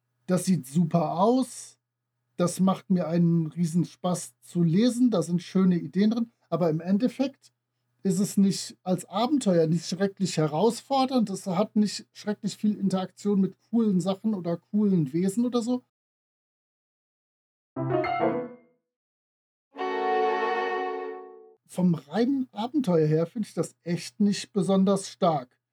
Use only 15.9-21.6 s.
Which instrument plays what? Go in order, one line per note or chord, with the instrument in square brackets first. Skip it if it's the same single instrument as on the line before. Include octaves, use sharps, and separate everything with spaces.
[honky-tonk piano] C3 E4
D#4 F4 F#4
F5 F#5 E6 C7
E3 A3 A#3 E4 B4 C5
B3
[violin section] A3 C#4 F#4 A4 A#4